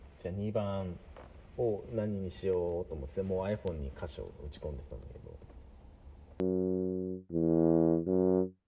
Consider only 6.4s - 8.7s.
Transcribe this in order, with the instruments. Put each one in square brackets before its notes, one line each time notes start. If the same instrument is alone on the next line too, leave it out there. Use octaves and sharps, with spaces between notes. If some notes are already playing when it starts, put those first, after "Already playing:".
Already playing: [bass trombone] F#2
E2
F#2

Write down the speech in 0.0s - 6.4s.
じゃあ2番。を何にしようと思ってもう iPhone に歌詞を打ち込んでたんだけど、